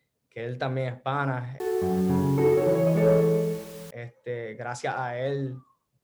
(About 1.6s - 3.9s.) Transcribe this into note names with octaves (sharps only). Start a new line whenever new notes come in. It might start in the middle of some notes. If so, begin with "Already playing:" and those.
Already playing: F#4 A4
F#2
C#3
D#4 F#4 A4
A4 C#5
E3
C#5
D#5
G#3 A4 C#5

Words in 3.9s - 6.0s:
Este, gracias a él